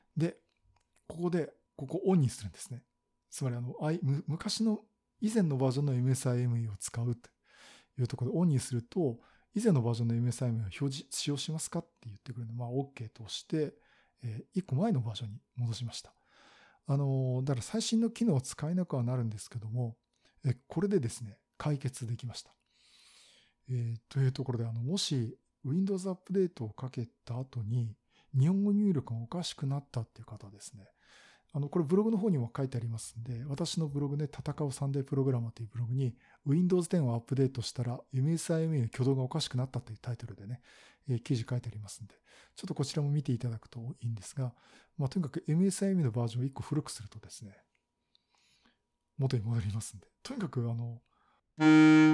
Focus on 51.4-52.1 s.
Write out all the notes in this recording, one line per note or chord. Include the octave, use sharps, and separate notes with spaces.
D#3